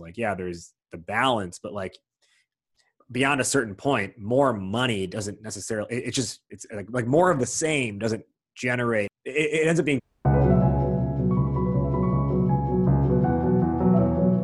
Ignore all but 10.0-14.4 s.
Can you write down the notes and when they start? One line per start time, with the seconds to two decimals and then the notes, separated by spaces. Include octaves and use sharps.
10.25 C#2 F#5
10.34 B4
10.37 C#5
10.44 B2 F#3
10.50 E5
10.62 C#2 G#5
10.81 B2 F#3
11.00 C#2
11.18 B2 F#3
11.31 C#6
11.37 C#2 B5
11.47 C#6
11.56 B2 F#3 B5
11.66 B4
11.74 C#2 C#5
11.84 E5
11.93 B2 F#3 B5
12.03 C#6
12.12 C#2
12.30 B2 F#3
12.49 C#2 G#5
12.68 B2 F#3
12.87 C#2
13.05 B2 F#3
13.24 E2 F#5
13.43 B2 F#3
13.62 E2
13.80 B2 F#3
13.94 E5
13.98 E2 C#5
14.17 B2 F#3